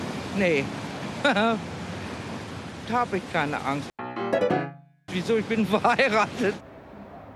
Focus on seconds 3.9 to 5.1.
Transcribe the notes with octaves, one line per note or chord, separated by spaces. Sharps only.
B1
A#2 G3
F#1 C#5 E5
B4 D5
C#3 E3 D4 F#4